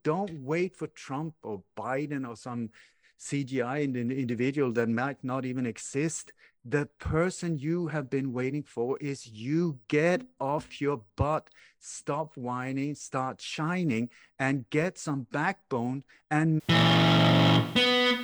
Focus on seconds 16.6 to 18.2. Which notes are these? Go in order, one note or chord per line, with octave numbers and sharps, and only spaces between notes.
A#2 E3
B3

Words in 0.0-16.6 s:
Don't wait for Trump or Biden or some CGI individual that might not even exist. The person you have been waiting for is you. Get off your butt, stop whining, start shining, and get some backbone and